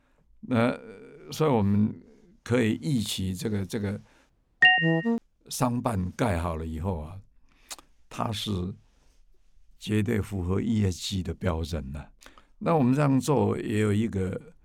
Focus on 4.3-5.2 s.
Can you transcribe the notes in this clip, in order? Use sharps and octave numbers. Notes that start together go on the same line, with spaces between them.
F#5 A#6 F7
E3
A#3